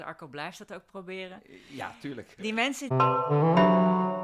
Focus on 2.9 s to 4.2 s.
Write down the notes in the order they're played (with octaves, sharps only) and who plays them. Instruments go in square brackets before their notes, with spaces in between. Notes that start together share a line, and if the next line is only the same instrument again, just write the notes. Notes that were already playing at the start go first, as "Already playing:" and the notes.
Already playing: [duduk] C3
[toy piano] B4 D5 A5 C6
[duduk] D3
E3
[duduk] F#3 [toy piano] D4 G4 C5 E5 B5